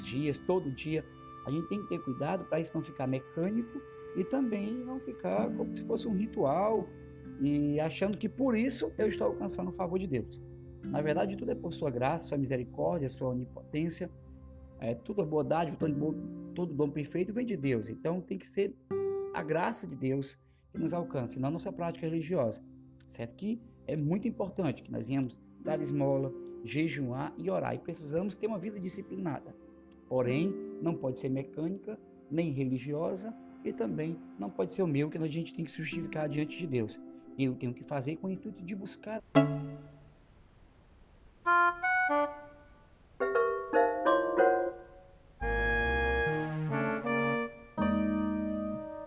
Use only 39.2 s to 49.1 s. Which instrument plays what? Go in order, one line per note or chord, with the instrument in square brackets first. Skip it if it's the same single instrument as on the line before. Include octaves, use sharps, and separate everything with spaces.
[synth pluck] D3 C#4 E5 F6
[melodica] F4
F#5
D4
[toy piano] G4 B4 E5
A#4 B4 E5 C#6
D#4 A#4 C5 E5 F5
E4 F4 C#5 D#5 C6 D6
F4 F#4 A#4 C5 C#5 F#5
[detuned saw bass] G#1 [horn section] A#2 A#3 G#5
[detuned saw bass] C2
D#3
[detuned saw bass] C#3 [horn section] A3 C#4 D4
[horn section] A#3 D5
[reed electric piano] E2 G#3 A#3 [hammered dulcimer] D#4 D5